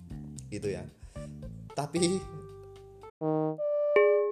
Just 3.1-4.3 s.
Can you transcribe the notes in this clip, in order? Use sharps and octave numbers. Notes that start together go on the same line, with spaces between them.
D#3
D5
G#4